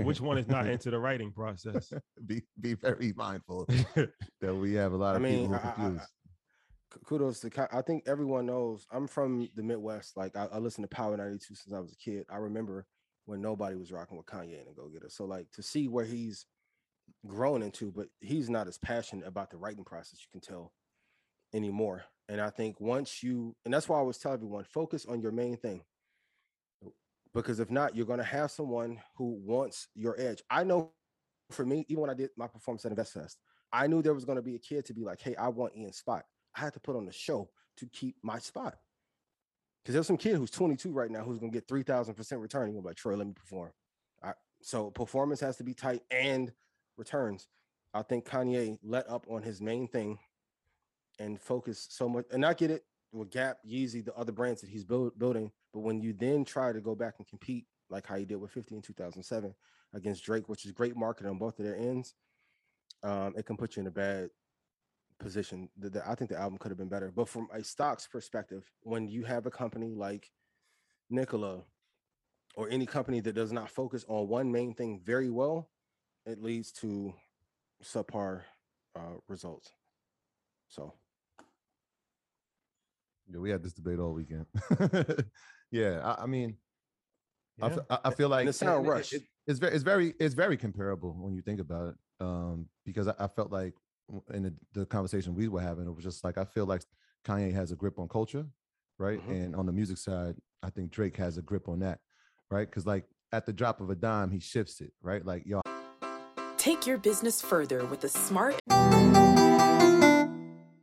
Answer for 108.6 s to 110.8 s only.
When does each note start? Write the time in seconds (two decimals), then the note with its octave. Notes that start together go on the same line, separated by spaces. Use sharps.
108.70 E2 B2 G3 G4
108.92 A4
109.14 G4
109.36 E3 B3 E4 G4
109.59 G4
109.80 F4
110.02 D4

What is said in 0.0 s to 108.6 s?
Which one is not into the writing process? be be very mindful that we have a lot of I mean, people confused. I, kudos to I think everyone knows I'm from the Midwest. Like I, I listened to Power 92 since I was a kid. I remember when nobody was rocking with Kanye and Go Getter. So like to see where he's grown into, but he's not as passionate about the writing process, you can tell anymore. And I think once you, and that's why I always tell everyone, focus on your main thing. Because if not, you're going to have someone who wants your edge. I know for me, even when I did my performance at InvestFest, I knew there was going to be a kid to be like, hey, I want Ian's spot. I had to put on the show to keep my spot. Because there's some kid who's 22 right now who's gonna get 3,000% return. You're like, Troy, let me perform. so performance has to be tight and returns. I think Kanye let up on his main thing and focus so much. And I get it with Gap, Yeezy, the other brands that he's build, building. But when you then try to go back and compete, like how he did with 50 in 2007 against Drake, which is great marketing on both of their ends, um, it can put you in a bad position. That I think the album could have been better. But from a stocks perspective, when you have a company like Nikola or any company that does not focus on one main thing very well, it leads to subpar uh, results. So, yeah, we had this debate all weekend. yeah, I, I mean, yeah. I, I, feel like the sound rush. It, it, it's very, it's very, it's very comparable when you think about it. Um, because I, I felt like in the, the, conversation we were having, it was just like I feel like Kanye has a grip on culture, right? Mm-hmm. And on the music side, I think Drake has a grip on that, right? Because like at the drop of a dime, he shifts it, right? Like y'all. Take your business further with the smart